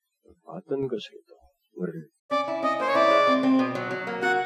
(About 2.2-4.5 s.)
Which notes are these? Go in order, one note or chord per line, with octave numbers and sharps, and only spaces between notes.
C#4 D5
E4
C#4 D#5
A#3 C5
C#5
E4 D5
G#3
C4
C4
B2
F#3
F#3
A#3
F#4 F#5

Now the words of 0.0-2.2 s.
어떤 것을도 우리를